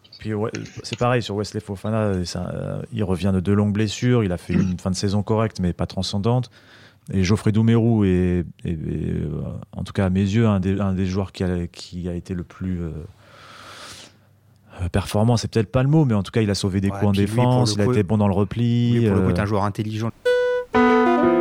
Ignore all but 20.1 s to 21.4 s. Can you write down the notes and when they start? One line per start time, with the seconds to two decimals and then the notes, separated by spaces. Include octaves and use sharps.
20.26 B4
20.74 B3 A4
20.90 A4
21.06 F4
21.18 D4
21.22 F3 E4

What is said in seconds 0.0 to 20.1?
Puis c'est pareil sur Wesley Fofana, euh, il revient de deux longues blessures, il a fait une fin de saison correcte mais pas transcendante. Et Geoffrey Doumerou est, euh, en tout cas à mes yeux, un des, un des joueurs qui a, qui a, été le plus euh, performant. C'est peut-être pas le mot, mais en tout cas, il a sauvé des coups en défense, il a été bon dans le repli. pour le coup, est un joueur intelligent